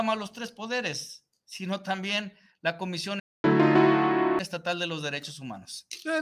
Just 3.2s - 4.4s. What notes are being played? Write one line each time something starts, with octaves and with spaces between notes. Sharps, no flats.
D3 F#3 A3 E4
D#4 F4
E4 F#4